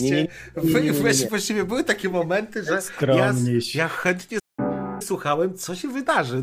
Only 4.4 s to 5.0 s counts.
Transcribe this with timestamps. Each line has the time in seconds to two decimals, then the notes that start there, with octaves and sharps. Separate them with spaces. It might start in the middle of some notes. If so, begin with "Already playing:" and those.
4.58 C#2 B2 G3 B3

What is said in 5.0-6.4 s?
słuchałem, co się wydarzy,